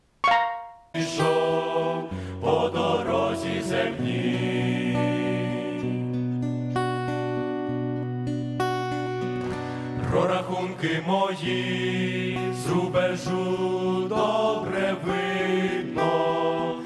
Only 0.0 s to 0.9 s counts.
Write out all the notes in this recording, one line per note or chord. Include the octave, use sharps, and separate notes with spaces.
F5 A#5 C#6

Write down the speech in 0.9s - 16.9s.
йшов по дорозі земній. Прорахунки мої з рубежу добре видно,